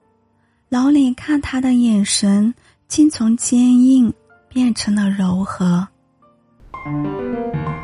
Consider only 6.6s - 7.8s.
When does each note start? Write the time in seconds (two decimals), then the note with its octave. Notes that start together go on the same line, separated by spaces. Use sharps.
6.74 C6
6.85 D3
7.04 G3
7.19 B3
7.33 A#3
7.54 D#2
7.67 C6